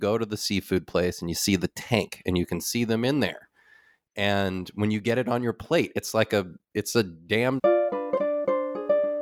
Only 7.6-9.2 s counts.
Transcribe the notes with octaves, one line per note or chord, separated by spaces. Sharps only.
F4 D5
D4 B4
C5
D4 D5
D4 C5
G#4
D5
D4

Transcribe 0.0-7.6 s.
go to the seafood place and you see the tank and you can see them in there. And when you get it on your plate, it's like a it's a damn